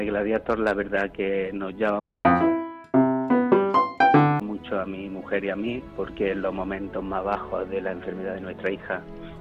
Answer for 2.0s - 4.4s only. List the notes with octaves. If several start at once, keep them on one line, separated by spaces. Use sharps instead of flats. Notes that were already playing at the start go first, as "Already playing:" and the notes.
F2
E4
C3
B3
G3
C6
G5
D3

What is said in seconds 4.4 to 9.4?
mucho a mi mujer y a mí porque en los momentos más bajos de la enfermedad de nuestra hija,